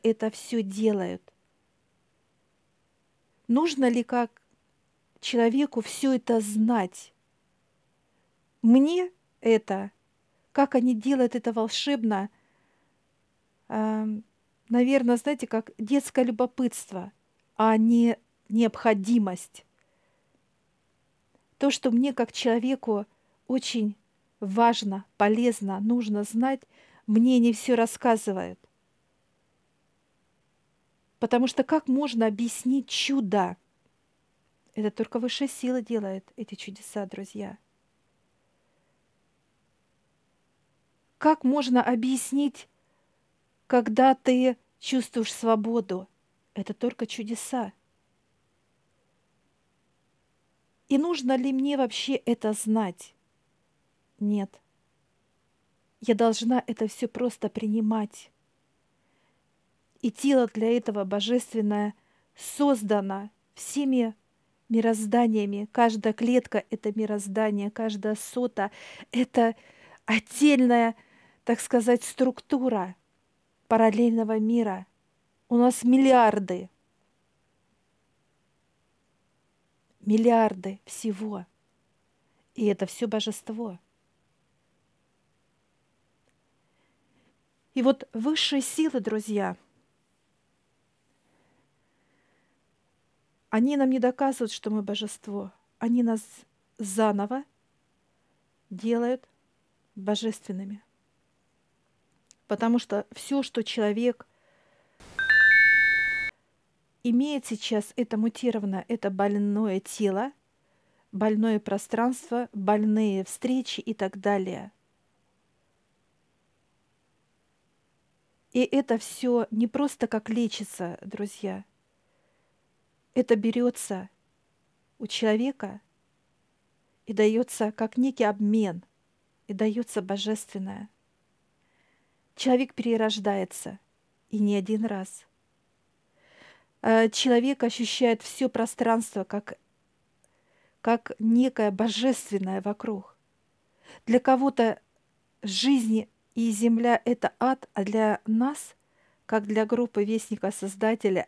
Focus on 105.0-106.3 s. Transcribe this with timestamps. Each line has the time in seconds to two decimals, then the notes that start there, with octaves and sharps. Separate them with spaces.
105.19 G6
105.30 A6
105.40 G6
105.51 C#7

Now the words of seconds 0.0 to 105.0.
это все делают. Нужно ли как человеку все это знать? Мне это, как они делают это волшебно, наверное, знаете, как детское любопытство, а не необходимость. То, что мне как человеку очень важно, полезно, нужно знать, мне не все рассказывают– Потому что как можно объяснить чудо? Это только высшая сила делает эти чудеса, друзья. Как можно объяснить, когда ты чувствуешь свободу? Это только чудеса. И нужно ли мне вообще это знать? Нет. Я должна это все просто принимать. И тело для этого божественное создано всеми мирозданиями. Каждая клетка— это мироздание, каждая сота— это отдельная, так сказать, структура параллельного мира. У нас миллиарды, миллиарды всего. И это все божество. И вот высшие силы, друзья— Они нам не доказывают, что мы божество. Они нас заново делают божественными. Потому что все, что человек